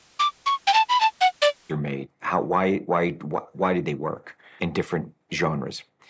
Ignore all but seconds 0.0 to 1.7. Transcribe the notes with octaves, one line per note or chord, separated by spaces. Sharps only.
D6
C#6
G5
A5
B5
A5
F#5
D5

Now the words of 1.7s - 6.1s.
are made. How, why, why, why, did they work in different genres?